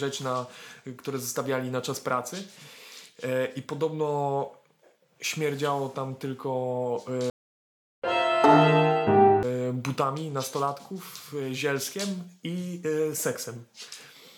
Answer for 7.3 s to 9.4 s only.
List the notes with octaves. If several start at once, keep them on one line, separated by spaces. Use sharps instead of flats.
F4 C5 E5 F5 A#5
D#3 D4 A4 D#5 F5 F#5
G#2 G4